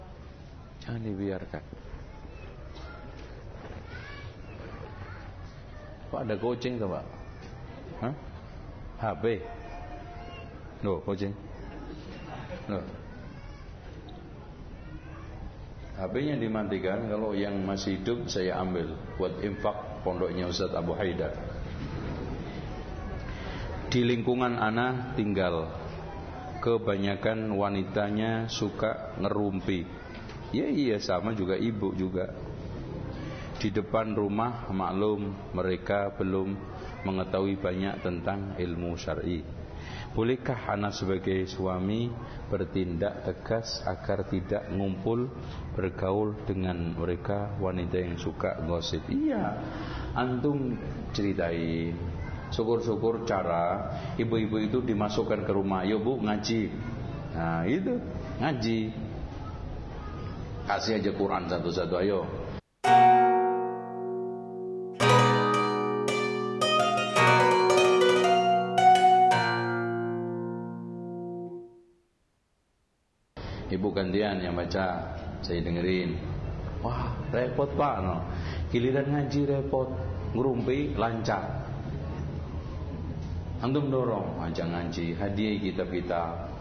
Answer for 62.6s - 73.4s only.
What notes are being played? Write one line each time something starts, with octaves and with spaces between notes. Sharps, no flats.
B2 F#3 A#3 F#5
B2 G#3 D#4 D5
B4
D5
D5
D5
D#5
F5
D#5
B2 F#3 A#3 D#5
D5
B4
D5
D5
D#5
D5
B4
D5
D#5
F5
F#5
F#5
A#2 F3 D5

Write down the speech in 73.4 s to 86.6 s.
Ibu gantian yang baca, saya dengerin. Wah repot pak no. Giliran ngaji repot ngerumpi lancar. Antum dorong ajak ngaji hadiah kita kita